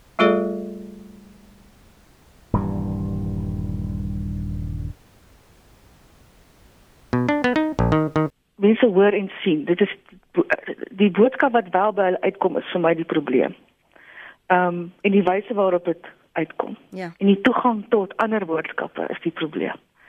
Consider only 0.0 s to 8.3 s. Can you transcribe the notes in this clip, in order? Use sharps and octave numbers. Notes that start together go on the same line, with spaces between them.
G3 A3 F4 G#4 A4 D5
D#1 G2 E3 G3
B2
D4
B3
D#4
A#1
D#3
D#3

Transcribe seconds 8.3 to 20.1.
mense hoor en sien. Dit is die boodskap wat wel by hulle uitkom is vir my die probleem. Ehm um, en die wyse waarop dit uitkom. Ja. En die toegang tot ander boodskappe is die probleem.